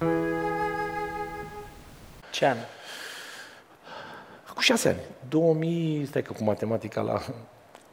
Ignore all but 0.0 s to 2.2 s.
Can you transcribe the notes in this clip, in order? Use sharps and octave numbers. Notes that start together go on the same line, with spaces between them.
E3 G#4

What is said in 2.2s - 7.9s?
Ce an? Acum șase ani. 2000, stai că cu matematica la...